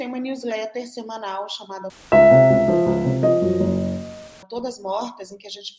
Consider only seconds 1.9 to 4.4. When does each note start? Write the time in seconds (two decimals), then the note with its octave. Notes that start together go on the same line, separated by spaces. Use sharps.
2.12 C#2 E5
2.31 C3
2.50 C#2
2.68 F3
2.86 C#2
3.05 C3
3.22 F3 D#5
3.42 F#2
3.60 F#1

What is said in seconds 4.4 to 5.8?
Todas Mortas, em que a gente